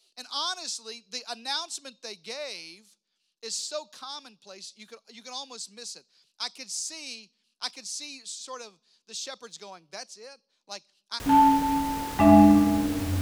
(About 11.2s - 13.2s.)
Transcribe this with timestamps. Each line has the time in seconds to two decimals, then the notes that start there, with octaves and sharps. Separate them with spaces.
11.26 C#4 A5
12.19 F#2 G#3 D4 E5